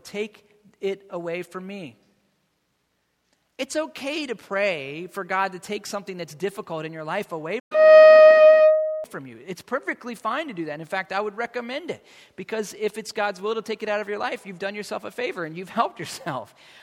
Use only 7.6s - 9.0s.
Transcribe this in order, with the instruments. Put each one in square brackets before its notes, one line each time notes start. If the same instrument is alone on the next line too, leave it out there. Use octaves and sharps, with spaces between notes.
[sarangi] D#5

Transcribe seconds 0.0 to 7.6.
take it away from me. It's okay to pray for God to take something that's difficult in your life away